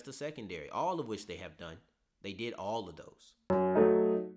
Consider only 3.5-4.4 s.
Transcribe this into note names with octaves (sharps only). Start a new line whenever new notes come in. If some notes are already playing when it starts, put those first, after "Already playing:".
Already playing: F#2
F#3 A3 D#4